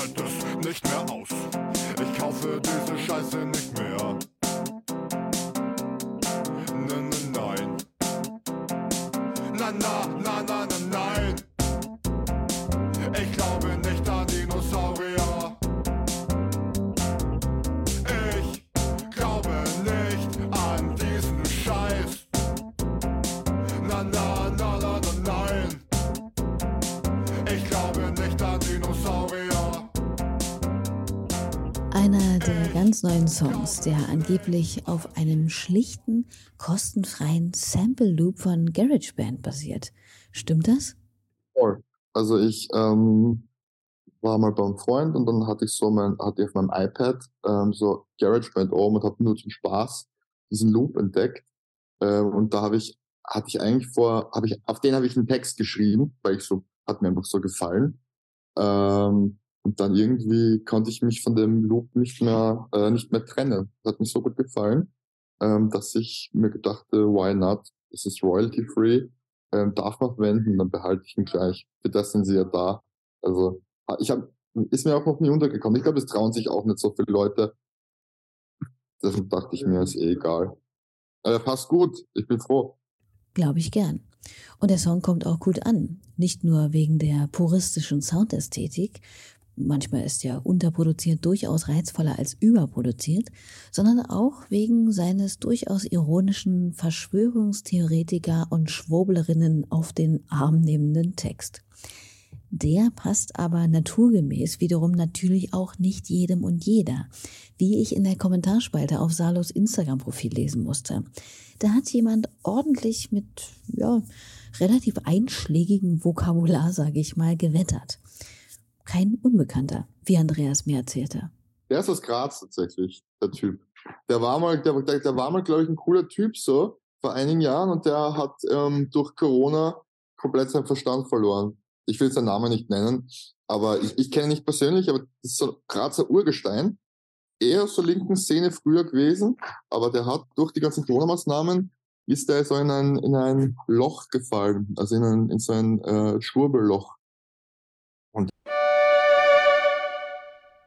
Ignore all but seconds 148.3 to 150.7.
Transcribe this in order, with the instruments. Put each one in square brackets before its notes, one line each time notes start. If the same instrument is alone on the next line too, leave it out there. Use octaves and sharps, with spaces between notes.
[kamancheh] D5 F#5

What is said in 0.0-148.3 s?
halte es nicht mehr aus. Ich kaufe diese Scheiße nicht mehr. Nein. Na, na, na, na, na, ganz neuen Songs, der angeblich auf einem schlichten, kostenfreien Sample Loop von GarageBand basiert. Stimmt das? Also ich ähm, war mal beim Freund und dann hatte ich so mein, hatte ich auf meinem iPad ähm, so GarageBand oben und habe nur zum Spaß diesen Loop entdeckt. Ähm, und da habe ich, hatte ich eigentlich vor, habe ich, auf den habe ich einen Text geschrieben, weil ich so, hat mir einfach so gefallen. Ähm, und dann irgendwie konnte ich mich von dem Loop nicht mehr, äh, nicht mehr trennen. Das hat mir so gut gefallen, ähm, dass ich mir gedachte, why not? Es ist royalty free, ähm, darf man verwenden, dann behalte ich ihn gleich. Für das sind sie ja da. Also ah, ich habe, ist mir auch noch nie untergekommen. Ich glaube, es trauen sich auch nicht so viele Leute. Deshalb dachte ich mir, ist eh egal. Aber er passt gut. Ich bin froh. Glaube ich gern. Und der Song kommt auch gut an. Nicht nur wegen der puristischen Soundästhetik, manchmal ist ja unterproduziert durchaus reizvoller als überproduziert, sondern auch wegen seines durchaus ironischen Verschwörungstheoretiker und Schwurblerinnen auf den Arm nehmenden Text. Der passt aber naturgemäß wiederum natürlich auch nicht jedem und jeder, wie ich in der Kommentarspalte auf Salos Instagram-Profil lesen musste. Da hat jemand ordentlich mit, ja, relativ einschlägigen Vokabular, sage ich mal, gewettert kein Unbekannter, wie Andreas mir erzählte. Der ist aus Graz tatsächlich, der Typ. Der war mal, der, der, der war mal, glaube ich, ein cooler Typ so vor einigen Jahren und der hat ähm, durch Corona komplett seinen Verstand verloren. Ich will seinen Namen nicht nennen, aber ich, ich kenne ihn nicht persönlich, aber das ist so ein Grazer Urgestein. Eher so linken Szene früher gewesen, aber der hat durch die ganzen Corona-Maßnahmen ist der so in ein, in ein Loch gefallen, also in, ein, in so ein äh, Schwurbelloch. Und